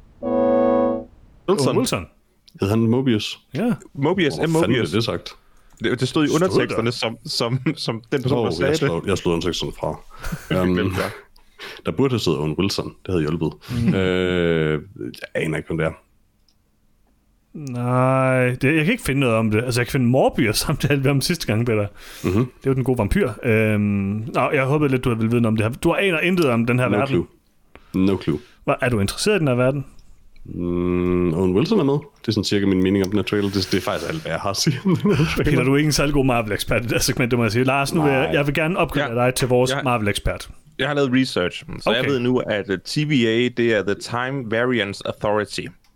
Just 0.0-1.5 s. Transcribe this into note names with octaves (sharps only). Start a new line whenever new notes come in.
A2 B3 C#5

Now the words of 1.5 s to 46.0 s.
Wilson. Owen Wilson. Hed han Mobius? Ja. Mobius. Hvor fanden Mobius. er det sagt? Det, det stod i Stod underteksterne, der? som, som, som den person, Åh, der sagde jeg det. slår, jeg slår underteksten fra. Um, der burde have stået Owen Wilson. Det havde hjulpet. Mm. Øh, jeg aner ikke, hvem det er. Nej, det, jeg kan ikke finde noget om det. Altså, jeg kan finde Morbius, samtalte vi om sidste gang, Peter. Mm-hmm. Det er jo den gode vampyr. Øhm, nå, jeg håbede lidt, du ville vide noget om det her. Du aner intet om den her No verden. clue. No clue. Hvad, er du interesseret i den her verden? Mm, Owen Wilson er med. Det er sådan cirka min mening om den her trailer. Det, det er faktisk alt, hvad jeg har at sige om den her trailer. Peter, du er ikke en særlig god Marvel-ekspert i det segment, det må jeg sige. Lars, nu vil jeg, Nej. jeg vil gerne opgradere Ja. dig til vores Ja. Marvel-ekspert. Jeg har lavet research, så okay. jeg ved nu, at uh, TVA, det er The Time Variance Authority.